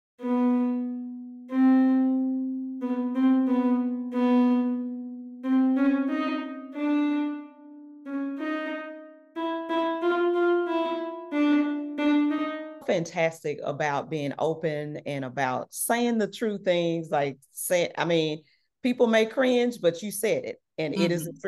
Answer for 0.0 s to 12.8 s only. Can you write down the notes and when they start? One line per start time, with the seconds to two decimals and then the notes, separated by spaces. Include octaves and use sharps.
0.21 B3
1.51 C4
2.81 B3
3.15 C4
3.47 B3
4.13 B3
5.44 C4
5.77 C#4
6.09 D#4
6.75 D4
8.06 C#4
8.39 D#4
9.36 E4
9.69 E4
10.02 F4
10.34 F4
10.68 E4
11.32 D4
11.98 D4
12.31 D#4